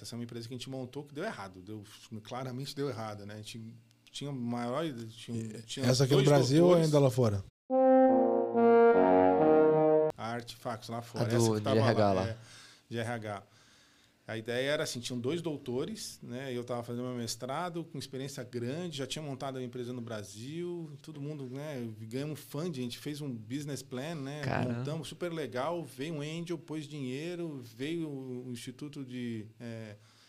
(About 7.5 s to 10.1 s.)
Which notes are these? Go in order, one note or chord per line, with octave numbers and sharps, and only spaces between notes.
C4
A#2
A#3
F#2
D#3
D#3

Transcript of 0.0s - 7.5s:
Essa é uma empresa que a gente montou que deu errado, deu, claramente deu errado, né? A gente tinha maior... Tinha, tinha Essa aqui no Brasil ou doutores- ainda lá fora?